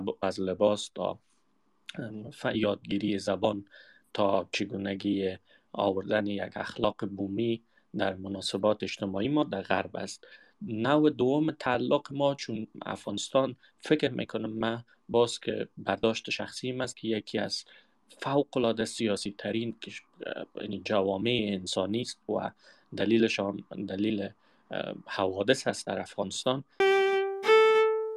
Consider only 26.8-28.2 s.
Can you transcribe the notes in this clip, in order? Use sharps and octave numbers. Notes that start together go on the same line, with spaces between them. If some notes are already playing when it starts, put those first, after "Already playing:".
Already playing: G4
A4